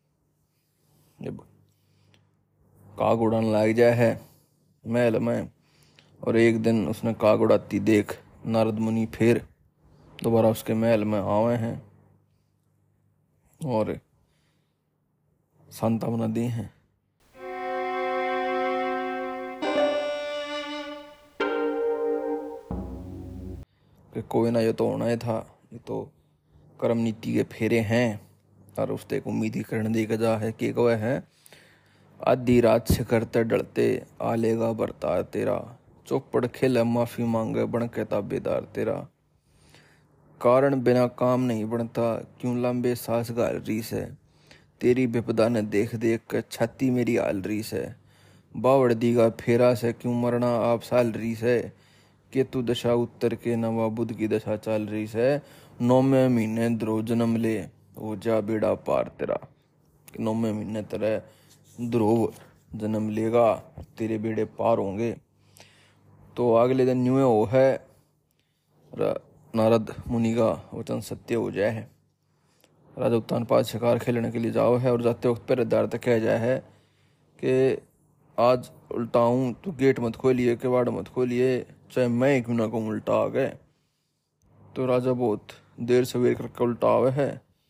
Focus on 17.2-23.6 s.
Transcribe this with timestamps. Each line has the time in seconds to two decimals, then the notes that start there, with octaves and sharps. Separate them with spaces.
17.38 C4 F#4 C5
19.62 D4 D#4 G4 C5
19.76 C#4 D5 F#5
21.40 D4 G#4 A#4 C5 G5
22.71 C2 F#2